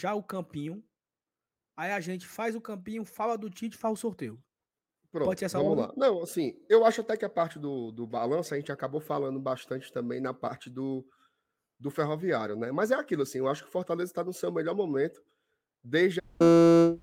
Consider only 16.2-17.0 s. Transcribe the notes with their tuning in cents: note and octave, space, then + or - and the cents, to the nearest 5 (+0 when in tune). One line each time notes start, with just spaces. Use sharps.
E3 +30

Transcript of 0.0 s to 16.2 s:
já o campinho Aí a gente faz o campinho, fala do Tite, faz o sorteio. Pronto, Pode ser essa vamos lá. Não, assim, eu acho até que a parte do, do balanço a gente acabou falando bastante também na parte do, do ferroviário, né? Mas é aquilo, assim, eu acho que o Fortaleza está no seu melhor momento, desde